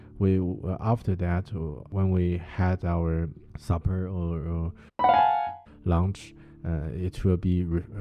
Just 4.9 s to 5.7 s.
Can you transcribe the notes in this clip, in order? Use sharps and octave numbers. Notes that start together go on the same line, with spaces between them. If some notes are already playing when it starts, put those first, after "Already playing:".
F5 F#5 G#5 A5 B5